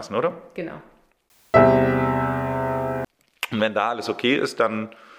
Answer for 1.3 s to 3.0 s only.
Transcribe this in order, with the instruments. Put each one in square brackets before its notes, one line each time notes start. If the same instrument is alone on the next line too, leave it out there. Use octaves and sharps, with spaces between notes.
[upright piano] E2 C3 G3 E5